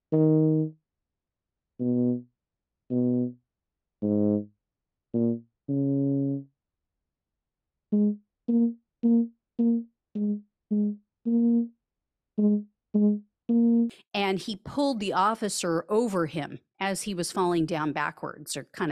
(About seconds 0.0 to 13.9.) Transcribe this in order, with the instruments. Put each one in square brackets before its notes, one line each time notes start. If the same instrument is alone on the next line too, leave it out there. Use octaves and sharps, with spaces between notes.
[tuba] D#3
B2
B2
G#2
A#2
C#3
G#3
A#3
A#3
A#3
G#3
G#3
A#3
G#3
G#3
A#3